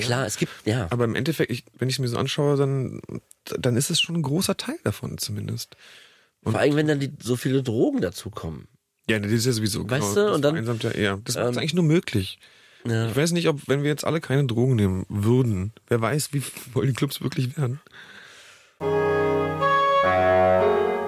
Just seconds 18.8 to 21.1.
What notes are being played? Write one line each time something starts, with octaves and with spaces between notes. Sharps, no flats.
F#2 D#3 C#4 G#4
C#5
F#2 F#3
A3 A#3 G#4